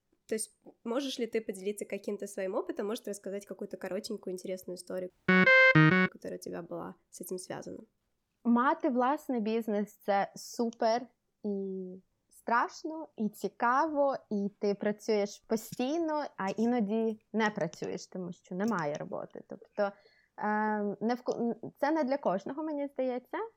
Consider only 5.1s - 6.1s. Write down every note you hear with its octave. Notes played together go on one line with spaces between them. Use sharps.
F#3
C5
D#3
F#3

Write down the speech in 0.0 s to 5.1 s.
то есть можешь ли ты поделиться каким-то своим опытом, может рассказать какую-то коротенькую интересную историю,